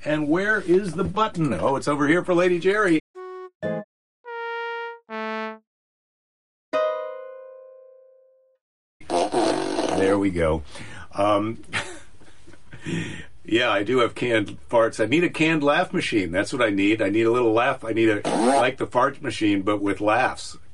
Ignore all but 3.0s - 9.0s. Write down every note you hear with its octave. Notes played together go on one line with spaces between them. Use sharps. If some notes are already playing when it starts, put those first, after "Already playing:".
F#4
E3 G#3 A3 C5 D#5
A#4
A3
B4 C5 D#5